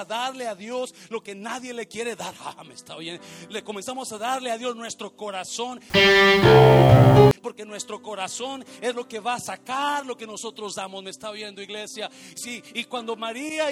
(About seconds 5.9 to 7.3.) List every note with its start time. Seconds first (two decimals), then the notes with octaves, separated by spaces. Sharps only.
5.95 G3
6.43 C2 F4 A4
6.89 A#2 D#3
7.15 G#4 D5